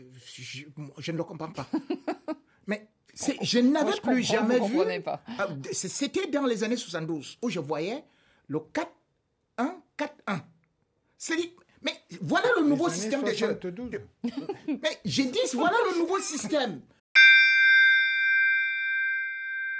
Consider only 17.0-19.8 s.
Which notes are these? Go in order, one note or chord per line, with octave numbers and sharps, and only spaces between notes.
G6 C7 D7